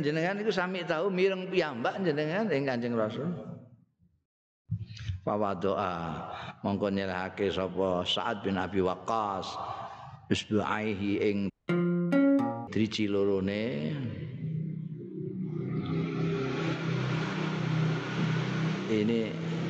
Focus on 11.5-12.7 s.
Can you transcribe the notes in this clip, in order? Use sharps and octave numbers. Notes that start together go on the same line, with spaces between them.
F3
C#4
A#2